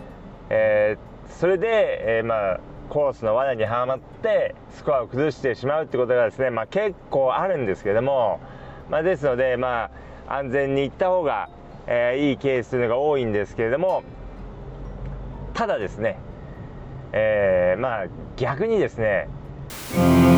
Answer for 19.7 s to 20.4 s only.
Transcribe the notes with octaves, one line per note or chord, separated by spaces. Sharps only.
F2 C3 E3 F3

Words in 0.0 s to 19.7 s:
えー、それで、えー、まあコースの罠にはまってスコアを崩してしまうってことがですね、まあ、結構あるんですけども、まあ、ですので、まあ、安全に行った方が、えー、いいケースというのが多いんですけれどもただですねえ、まあ逆にですね